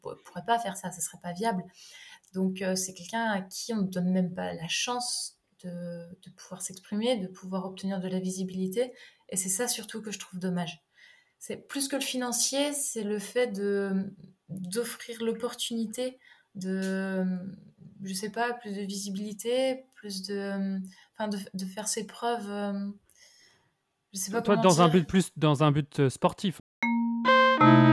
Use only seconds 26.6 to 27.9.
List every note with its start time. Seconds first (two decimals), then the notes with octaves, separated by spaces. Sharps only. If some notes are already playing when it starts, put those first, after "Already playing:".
26.83 A#3
27.25 C5
27.61 C3 A3 D#4 E4